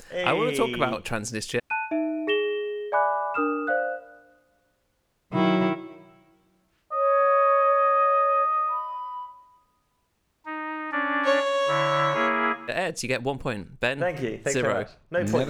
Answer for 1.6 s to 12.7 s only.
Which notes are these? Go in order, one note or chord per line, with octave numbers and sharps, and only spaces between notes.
A5 F#6 D#7
D#4 E5 D7
G#4 A#6 E7 G7
D5 E5 G#5 B5 D6 F#6
D4 A#4 D#6 F6 E7
C5 D5 F5 F#6
D#3 F#3 E4
C#5 D#5
B5
D#4
C#4 D4 D5
C#5
D3 E4
A#3 E4 G#4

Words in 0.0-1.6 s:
I want to talk about Transnistria.